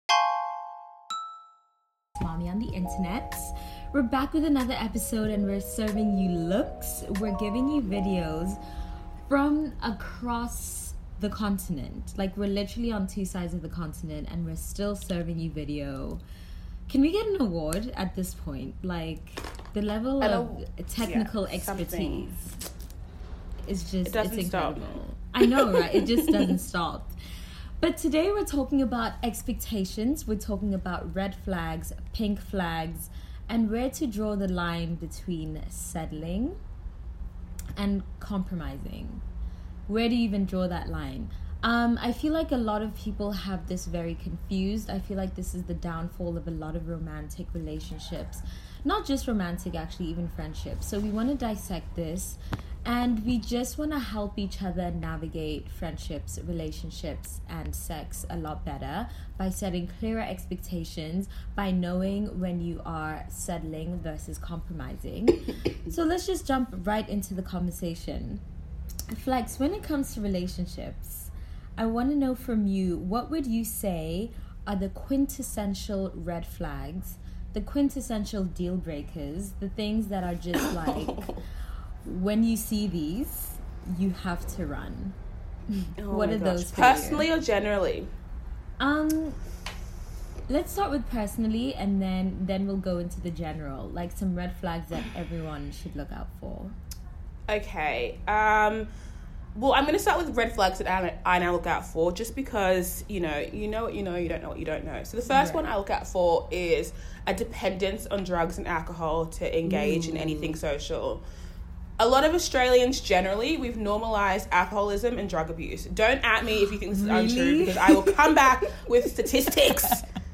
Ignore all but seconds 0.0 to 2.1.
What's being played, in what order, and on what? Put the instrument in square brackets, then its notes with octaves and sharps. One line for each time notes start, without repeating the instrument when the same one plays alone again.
[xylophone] F5 G#5 A5 C6 C#6 G6
E6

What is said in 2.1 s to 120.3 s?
Mommy on the internet. We're back with another episode, and we're serving you looks. We're giving you videos from across the continent. Like, we're literally on two sides of the continent, and we're still serving you video. Can we get an award at this point? Like, the level of technical yeah, expertise is just It doesn't it's stop. incredible. I know, right? It just doesn't stop. But today we're talking about expectations. We're talking about red flags, pink flags, and where to draw the line between settling and compromising. Where do you even draw that line? Um, I feel like a lot of people have this very confused. I feel like this is the downfall of a lot of romantic relationships. Not just romantic, actually, even friendships. So we want to dissect this and we just want to help each other navigate friendships, relationships, and sex a lot better by setting clearer expectations, by knowing when you are settling versus compromising. so let's just jump right into the conversation. Flex, when it comes to relationships, I want to know from you what would you say are the quintessential red flags, the quintessential deal breakers, the things that are just like when you see these, you have to run. Oh what are gosh. those for you? Personally or generally? Um let's start with personally and then then we'll go into the general, like some red flags that everyone should look out for. Okay. Um, well, I'm going to start with red flags that I, I now look out for just because, you know, you know what you know, you don't know what you don't know. So the first Right. one I look out for is a dependence on drugs and alcohol to engage in anything mm. social. A lot of Australians generally, we've normalized alcoholism and drug abuse. Don't at me if you think this is untrue because I will come back with statistics.